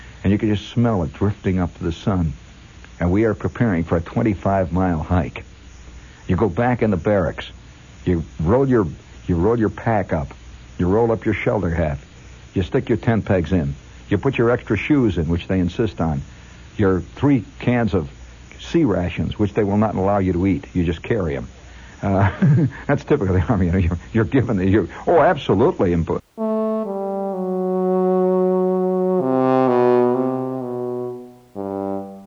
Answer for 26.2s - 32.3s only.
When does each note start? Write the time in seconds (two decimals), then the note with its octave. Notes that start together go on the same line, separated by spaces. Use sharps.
26.38 A3
26.85 G3
27.33 F#3
29.21 C3
29.68 B2
30.14 C3
30.61 B2
31.56 G2